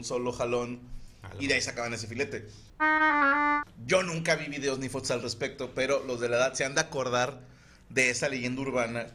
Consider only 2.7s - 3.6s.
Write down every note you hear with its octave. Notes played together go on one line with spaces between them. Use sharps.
D#4
D#4
D4
C#4
D4